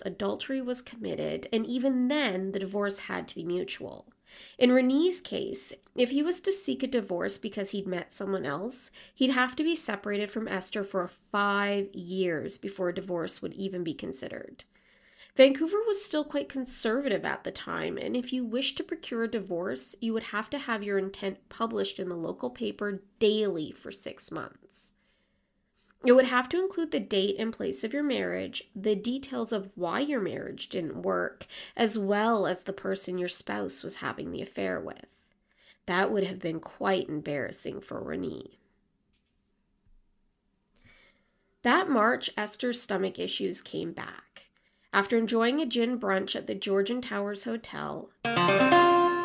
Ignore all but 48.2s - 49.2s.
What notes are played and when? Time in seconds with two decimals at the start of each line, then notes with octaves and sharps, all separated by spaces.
48.25 A#3
48.36 F3
48.48 G3
48.60 C4
48.72 F4